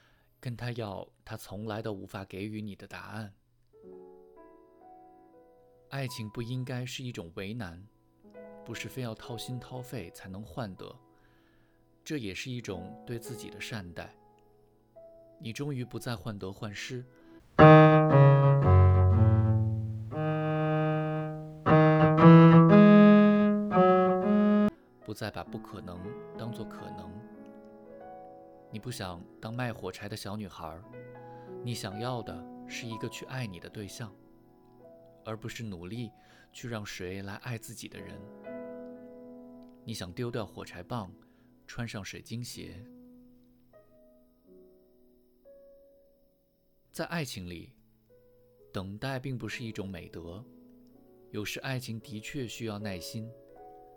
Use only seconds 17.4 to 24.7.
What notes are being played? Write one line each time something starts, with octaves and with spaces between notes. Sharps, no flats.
D#3
C#3
F#2
A2
D#3
D#3
E3
G#3
F#3
G#3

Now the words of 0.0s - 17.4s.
跟他要他从来都无法给予你的答案。爱情不应该是一种为难，不是非要掏心掏肺才能换得，这也是一种对自己的善待。你终于不再患得患失。